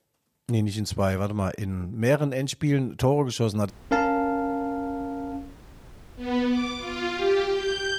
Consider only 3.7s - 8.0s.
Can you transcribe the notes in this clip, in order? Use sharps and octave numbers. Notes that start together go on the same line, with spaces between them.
C#4 A#4 F5 A5
B3
D6
F4
G4
G6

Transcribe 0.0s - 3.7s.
Nee, nicht in zwei, warte mal, in mehreren Endspielen Tore geschossen hat.